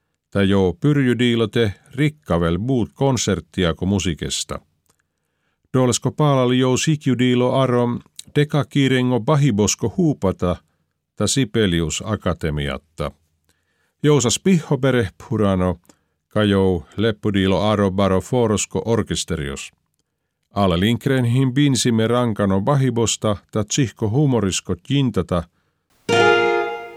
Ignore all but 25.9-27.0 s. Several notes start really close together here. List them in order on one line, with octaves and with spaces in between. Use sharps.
A#4 F4 F#4 G#4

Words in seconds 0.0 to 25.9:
ta jo pyrjydiilote rikkavel buut konserttiako musiikesta. Dolesko paalali jo sikjudiilo aro deka kiirengo bahibosko huupata ta Sipelius Akatemiatta. Jousas pihopere purano– kajou leppudilo aro baro forosko orkesterios. Ala Linkren hin binsimme rankano bahibosta ta tsihko humorisko jintata,